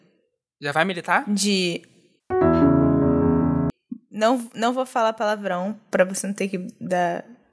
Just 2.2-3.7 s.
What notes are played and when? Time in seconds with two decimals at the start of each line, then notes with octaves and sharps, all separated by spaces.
2.30 F#4
2.41 E2 E4
2.62 C#3
2.82 G#3
3.02 E2
3.22 E2
3.42 C#3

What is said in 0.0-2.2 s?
Já vai militar? de.